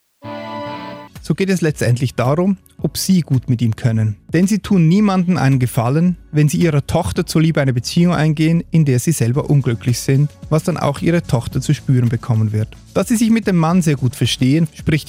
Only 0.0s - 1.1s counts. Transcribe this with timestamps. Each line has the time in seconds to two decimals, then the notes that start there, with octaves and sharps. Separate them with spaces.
0.25 A2 D4 B5
0.66 B1 A3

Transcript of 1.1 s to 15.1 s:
so geht es letztendlich darum, ob sie gut mit ihm können. Denn sie tun niemandem einen Gefallen, wenn sie ihrer Tochter zuliebe eine Beziehung eingehen, in der sie selber unglücklich sind, was dann auch ihre Tochter zu spüren bekommen wird. Dass sie sich mit dem Mann sehr gut verstehen, spricht